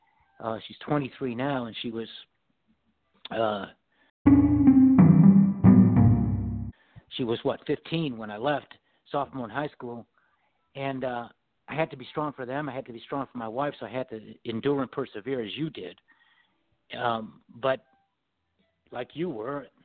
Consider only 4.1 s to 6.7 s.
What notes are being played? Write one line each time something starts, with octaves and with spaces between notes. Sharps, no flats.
E1 A1 C#4 D4
C4
G2 D#3 E3 F#3
G3
A2 F#3 G3 B3
C2 G2 A#2